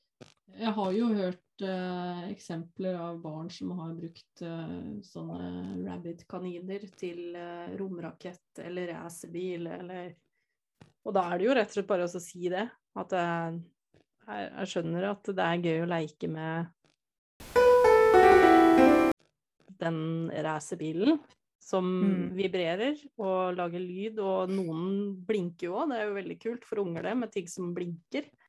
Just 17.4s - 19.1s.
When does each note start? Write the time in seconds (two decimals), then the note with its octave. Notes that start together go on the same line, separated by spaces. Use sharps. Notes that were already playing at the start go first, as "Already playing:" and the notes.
17.56 B4
17.84 A4
18.14 F#4
18.23 G4
18.32 F#4
18.43 E4
18.78 C4
18.86 D4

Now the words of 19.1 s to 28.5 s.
den racerbilen som mm. vibrerer og lager lyd, og noen blinker jo òg, det er jo veldig kult for unger det, med ting som blinker.